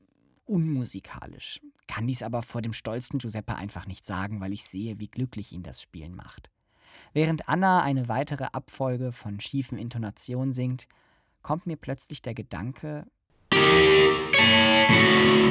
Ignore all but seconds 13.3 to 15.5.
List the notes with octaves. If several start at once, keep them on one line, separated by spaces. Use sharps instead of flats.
G4 A#4
C#5 A5
A2 F#4